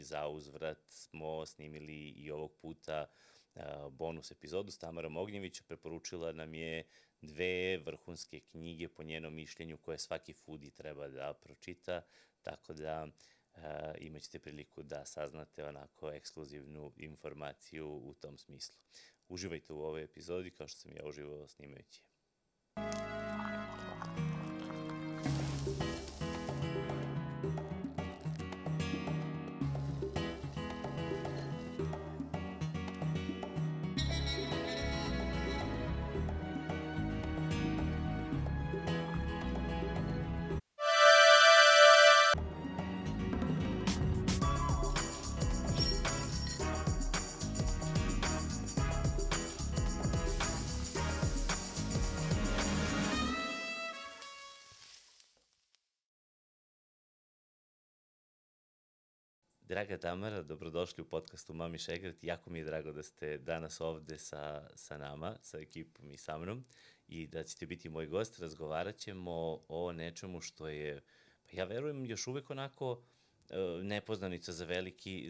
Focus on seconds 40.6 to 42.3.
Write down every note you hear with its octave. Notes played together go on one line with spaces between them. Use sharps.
D5 E5 D6 F#6 G6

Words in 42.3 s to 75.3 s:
Draga Tamara, dobrodošli u podcastu Mami Šegret. Jako mi je drago da ste danas ovde sa, sa nama, sa ekipom i sa mnom i da ćete biti moj gost. Razgovarat ćemo o nečemu što je, pa ja verujem, još uvek onako e, nepoznanica za veliki,